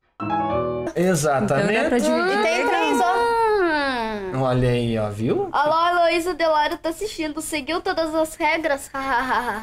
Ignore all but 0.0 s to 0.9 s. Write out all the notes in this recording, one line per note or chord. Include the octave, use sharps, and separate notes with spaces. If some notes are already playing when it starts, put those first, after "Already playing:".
G#2 E3 E6
G#5
C#5
E2 B2 D5